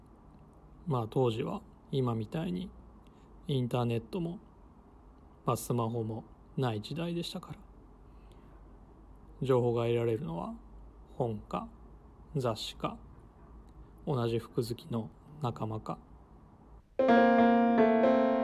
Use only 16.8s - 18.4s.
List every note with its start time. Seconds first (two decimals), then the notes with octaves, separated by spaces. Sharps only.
16.99 C4
17.08 A#3
17.17 C4
17.38 A#3
17.78 A3
18.03 C4